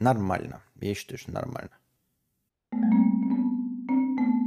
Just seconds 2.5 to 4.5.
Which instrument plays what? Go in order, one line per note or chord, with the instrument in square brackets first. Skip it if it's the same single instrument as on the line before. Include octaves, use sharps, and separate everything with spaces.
[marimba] A3 B3
G3 A3
A#3 C4
C4
B3 C#4
C4 D4
A3 B3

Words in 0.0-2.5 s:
Нормально. Я считаю, что нормально.